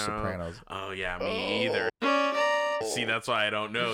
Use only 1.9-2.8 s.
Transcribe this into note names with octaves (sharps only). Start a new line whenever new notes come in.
C#4 D5
D5 A#5